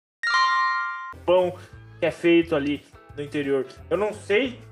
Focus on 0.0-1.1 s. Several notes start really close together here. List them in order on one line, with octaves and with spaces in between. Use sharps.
A#6 F6 D6 C6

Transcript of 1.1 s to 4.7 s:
pão que é feito ali no interior. Eu não sei